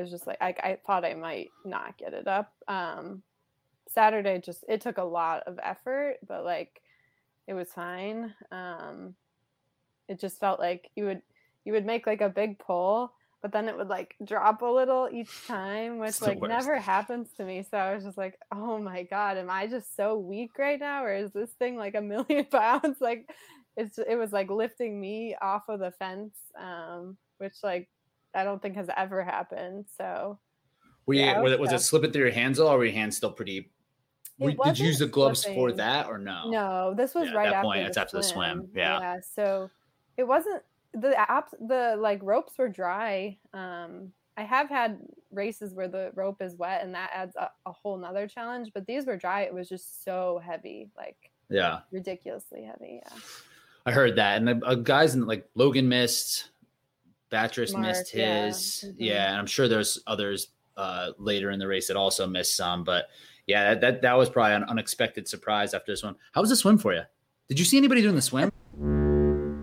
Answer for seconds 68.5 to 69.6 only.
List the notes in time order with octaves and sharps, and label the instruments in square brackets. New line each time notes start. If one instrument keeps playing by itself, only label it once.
[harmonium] D2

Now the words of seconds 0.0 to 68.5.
It's just like I, I thought I might not get it up. Um, Saturday just it took a lot of effort, but like it was fine. Um, it just felt like you would you would make like a big pull, but then it would like drop a little each time, which like worst. never happens to me. So I was just like, oh my god, am I just so weak right now, or is this thing like a million pounds? Like it's it was like lifting me off of the fence. Um, which like I don't think has ever happened. So Were you, Yeah, was, it, was it slipping through your hands or were your hands still pretty? Were, did you use the gloves for that or no? no, this was Yeah, at right that after, point, the it's after the swim. Yeah. yeah. So it wasn't the apps. The like ropes were dry. Um, I have had races where the rope is wet, and that adds a, a whole nother challenge. But these were dry. It was just so heavy, like Yeah, ridiculously heavy. Yeah. I heard that, and the uh, guys in like Logan missed, Batres Mark, missed yeah. his, Mhm. yeah, and I'm sure there's others uh, later in the race that also missed some, but yeah, that that, that was probably an unexpected surprise after this one. How was the swim for you? Did you see anybody doing the swim?